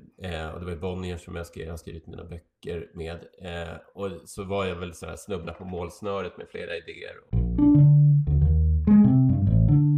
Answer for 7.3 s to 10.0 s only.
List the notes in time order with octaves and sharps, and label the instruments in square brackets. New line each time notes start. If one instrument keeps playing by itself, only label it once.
[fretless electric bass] A#1
D4
D3
D2
D#2
G#3
C3
G2
A1
D3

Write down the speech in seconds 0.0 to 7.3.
eh, och det var Bonnier som jag, skrev, jag har skrivit mina böcker med. Eh, och så var jag väl så här snubbla på målsnöret med flera idéer.